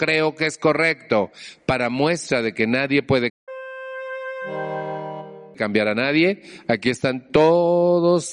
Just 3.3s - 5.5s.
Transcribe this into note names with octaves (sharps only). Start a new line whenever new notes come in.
C5
D#3 G3